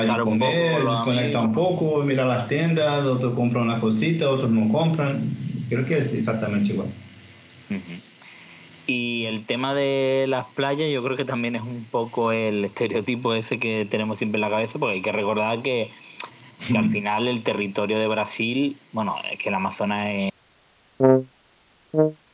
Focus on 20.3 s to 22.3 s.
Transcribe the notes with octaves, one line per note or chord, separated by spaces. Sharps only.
C3
D#3